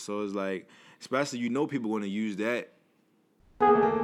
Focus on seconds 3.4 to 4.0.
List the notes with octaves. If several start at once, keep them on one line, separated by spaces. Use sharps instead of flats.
B3 G#4
A#3
A3
A#3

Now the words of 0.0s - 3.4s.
So it's like, especially you know, people want to use that